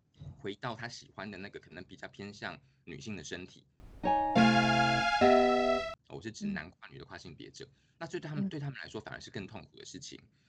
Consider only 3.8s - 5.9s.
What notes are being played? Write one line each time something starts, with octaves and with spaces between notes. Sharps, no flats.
D#4 C#5 G#5
C3 A3 E4 F5 G#5 F6
B3 G4 D#5 E5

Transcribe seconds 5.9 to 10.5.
我是指男跨女的跨性别者，那这对他们对他们来说反而是更痛苦的事情。